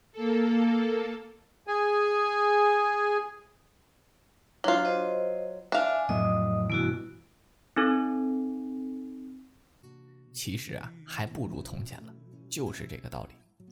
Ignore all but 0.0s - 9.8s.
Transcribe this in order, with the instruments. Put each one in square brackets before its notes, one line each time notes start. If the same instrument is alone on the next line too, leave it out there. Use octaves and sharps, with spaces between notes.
[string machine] A#3 A4
[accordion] G#4 G#5
[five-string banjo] F#3 F4 [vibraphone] D4
[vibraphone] C5 D#5
[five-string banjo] D4 F5 [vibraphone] E5 G#5
[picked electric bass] F2 A2 F#3 [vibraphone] D#5 D#6
[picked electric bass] G2 B2 E3 [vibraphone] A3 E4 F#4
[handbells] C4 D#4 A4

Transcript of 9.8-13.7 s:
其实啊，还不如从前了，就是这个道理。